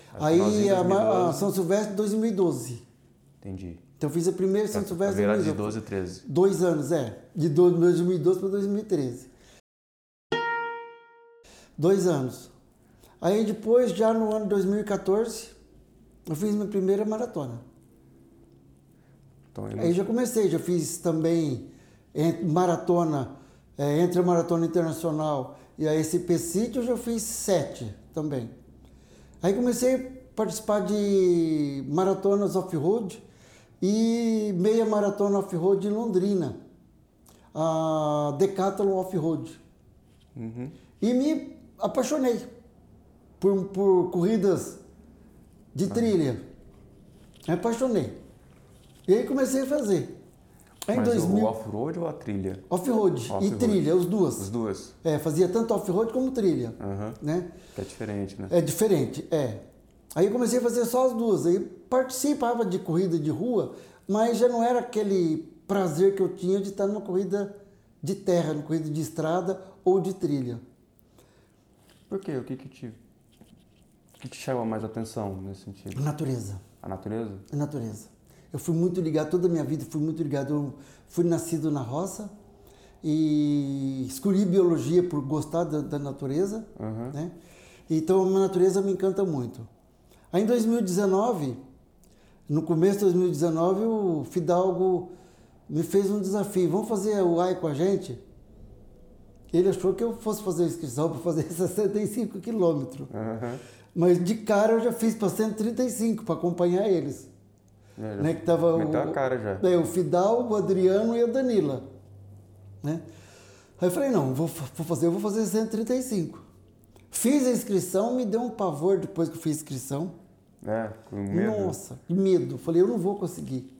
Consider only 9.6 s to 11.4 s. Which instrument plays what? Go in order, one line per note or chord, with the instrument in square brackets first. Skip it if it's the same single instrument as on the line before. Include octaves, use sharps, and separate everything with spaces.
[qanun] A#4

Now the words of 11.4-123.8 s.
Dois anos. Aí depois, já no ano 2014, eu fiz minha primeira maratona. Então, eu Aí já comecei, já fiz também en- maratona, é, entre a maratona internacional e a SP City, eu já fiz sete também. Aí comecei a participar de maratonas off-road e meia maratona off-road em Londrina, a Decathlon Off-Road. Uhum. E me apaixonei por, por corridas de trilha. Me apaixonei. E aí comecei a fazer. Em Mas 2000, o off-road ou a trilha? off-road e Off-road. trilha, os duas. As duas? É, fazia tanto off-road como trilha, Aham. né? É diferente, né? É diferente, é. Aí eu comecei a fazer só as duas. Aí participava de corrida de rua, mas já não era aquele prazer que eu tinha de estar numa corrida de terra, numa corrida de estrada ou de trilha. Por quê? O que que te, que te chama mais atenção nesse sentido? Natureza. A natureza? A natureza. Eu fui muito ligado, toda a minha vida fui muito ligado. Eu fui nascido na roça e escolhi biologia por gostar da, da natureza, Aham. né? Então a natureza me encanta muito. Aí em 2019, no começo de 2019, o Fidalgo me fez um desafio. Vamos fazer o AI com a gente? Ele achou que eu fosse fazer a inscrição para fazer 65 quilômetros. Aham. Mas de cara eu já fiz para 135 para acompanhar eles. É, Né, que tava o, a cara já. É, o Fidal, o Adriano e a Danila. Né? Aí eu falei, não, vou, vou fazer, eu vou fazer 135. Fiz a inscrição, me deu um pavor depois que eu fiz a inscrição. É, com medo. Nossa, que medo. Falei, eu não vou conseguir.